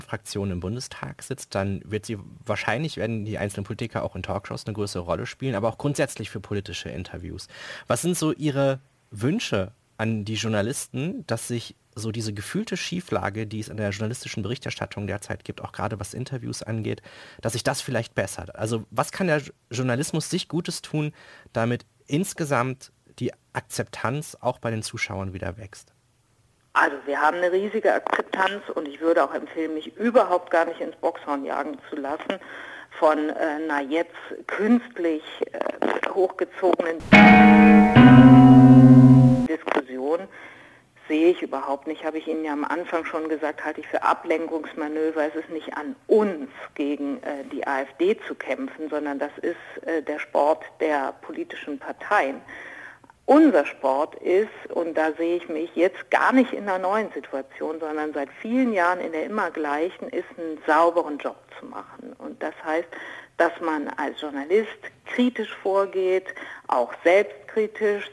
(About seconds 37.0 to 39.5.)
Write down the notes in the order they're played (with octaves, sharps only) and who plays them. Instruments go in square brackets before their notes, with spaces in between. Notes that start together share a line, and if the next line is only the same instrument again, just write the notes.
[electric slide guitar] G#3 A3 D#4 A#4 F#5 G#5
C3 B3 C4